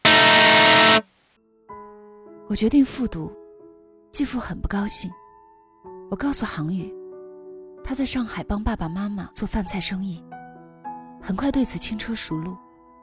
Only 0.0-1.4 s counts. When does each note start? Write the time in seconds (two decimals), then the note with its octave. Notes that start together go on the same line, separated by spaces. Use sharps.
0.06 A3 D#4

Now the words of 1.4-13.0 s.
我决定复读，继父很不高兴。我告诉杭宇，他在上海帮爸爸妈妈做饭菜生意，很快对此轻车熟路。